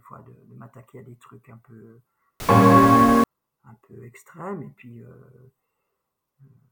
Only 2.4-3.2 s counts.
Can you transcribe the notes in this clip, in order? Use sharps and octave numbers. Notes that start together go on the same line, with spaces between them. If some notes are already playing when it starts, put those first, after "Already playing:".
A#2 G3 A#3 C#4 C#6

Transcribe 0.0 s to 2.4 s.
fois, de, m'attaquer à des trucs un peu,